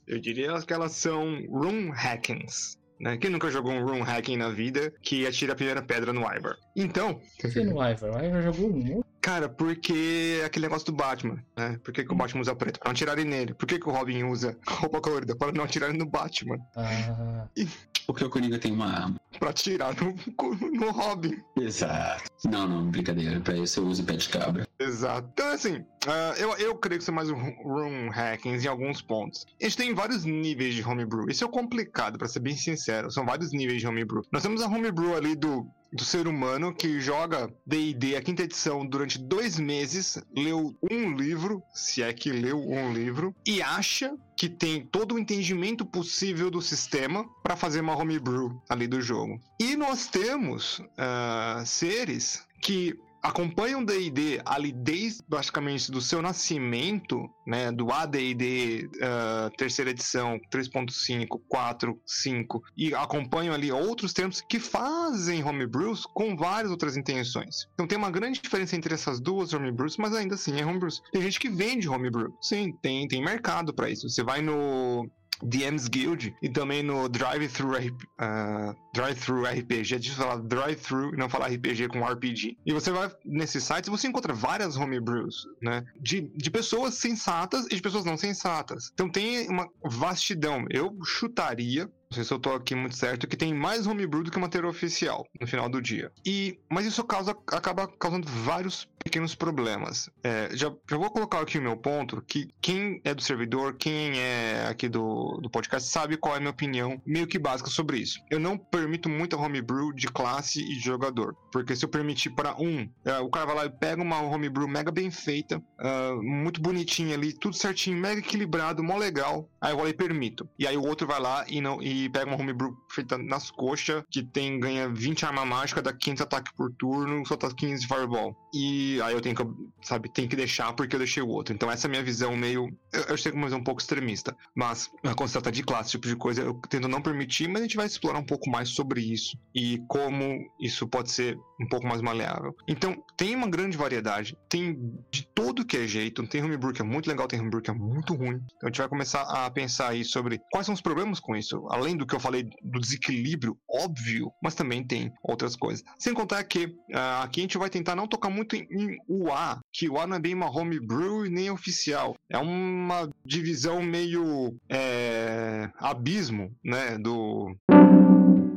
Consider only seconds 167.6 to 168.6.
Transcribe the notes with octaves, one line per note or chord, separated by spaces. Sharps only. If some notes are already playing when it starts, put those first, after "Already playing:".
F#3 G3 C4 D4